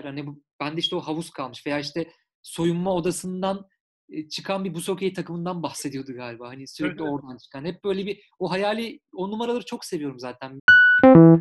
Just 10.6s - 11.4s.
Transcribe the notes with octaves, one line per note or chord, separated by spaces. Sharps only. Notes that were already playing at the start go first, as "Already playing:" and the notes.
F#6
C4
E3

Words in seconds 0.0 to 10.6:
Hani bu, bende işte o havuz kalmış veya işte soyunma odasından e, çıkan bir buz hokeyi takımından bahsediyordu galiba. Hani sürekli Evet, oradan çıkan. Hep böyle bir o hayali, o numaraları çok seviyorum zaten.